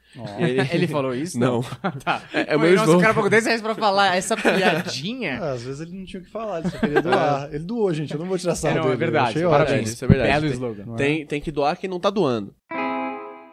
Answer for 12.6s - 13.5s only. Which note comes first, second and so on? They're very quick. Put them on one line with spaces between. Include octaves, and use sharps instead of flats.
E4 C4 G#4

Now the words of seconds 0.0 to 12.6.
Ó. Ele, Ele falou isso? Não. tá. É, é o Foi, meu nossa, o cara pagou 10 reais pra falar essa piadinha. Ah, às vezes ele não tinha o que falar, ele só queria doar. Ele doou, gente, eu não vou tirar É, não, dele. é verdade. Achei Parabéns. ótimo. Isso é verdade. Belo Tem- slogan. Tem, tem que doar quem não tá doando.